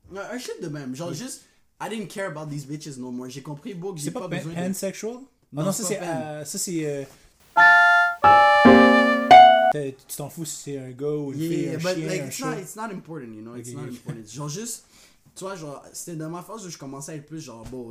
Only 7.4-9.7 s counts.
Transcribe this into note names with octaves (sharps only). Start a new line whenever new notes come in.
F5 A5 A6
D5 G#5 E6
A#3 C4 G4
E5 F#5